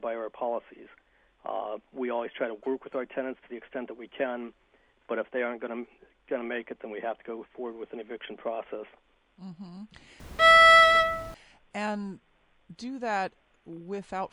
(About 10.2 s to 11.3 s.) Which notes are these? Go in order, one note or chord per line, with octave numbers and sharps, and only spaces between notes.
E5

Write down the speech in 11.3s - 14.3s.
And do that without